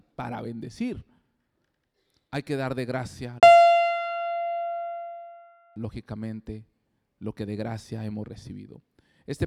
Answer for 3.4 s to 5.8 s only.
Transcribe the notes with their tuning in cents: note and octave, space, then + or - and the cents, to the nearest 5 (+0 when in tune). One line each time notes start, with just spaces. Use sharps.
F5 -35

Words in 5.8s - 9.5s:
lógicamente, lo que de gracia hemos recibido. Este